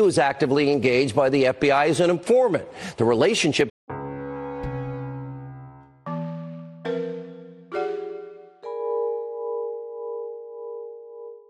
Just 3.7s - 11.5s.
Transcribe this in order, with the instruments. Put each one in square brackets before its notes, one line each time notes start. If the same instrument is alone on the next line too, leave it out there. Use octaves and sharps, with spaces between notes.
[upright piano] C#2 [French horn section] C#4 B4
[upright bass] C3
[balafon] E3 B3
F3 C4 A#4 B4 E5
F4 G4 G#4 D5 F#5
[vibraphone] G#4 A#4 D5 G#5 B5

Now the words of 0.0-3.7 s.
was actively engaged by the FBI as an informant. The relationship